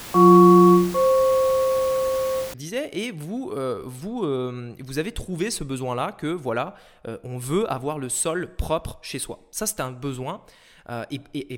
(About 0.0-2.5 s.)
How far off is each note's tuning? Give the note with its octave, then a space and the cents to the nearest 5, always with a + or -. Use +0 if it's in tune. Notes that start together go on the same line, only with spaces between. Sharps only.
F#3 -40 F4 +0 C#6 +15
C5 +5 C#6 +0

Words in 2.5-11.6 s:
disais, et vous, euh, vous, euh, vous avez trouvé ce besoin-là que voilà, on veut avoir le sol propre chez soi. Ça, c'est un besoin. Euh, et,